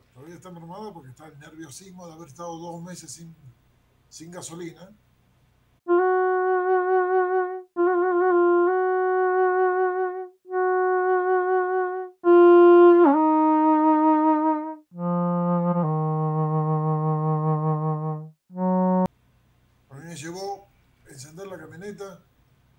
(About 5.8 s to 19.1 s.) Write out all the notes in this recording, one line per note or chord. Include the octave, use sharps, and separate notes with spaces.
F4
F#4
F4
F#4
F4
F#4
F4
F#4
F4
F#4
F#4
F4
C#4
D#4
F3
F3
D#3
F#3